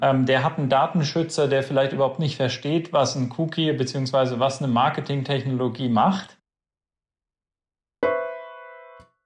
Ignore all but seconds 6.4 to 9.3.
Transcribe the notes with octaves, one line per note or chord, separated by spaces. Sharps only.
B4 C5 E5 C#6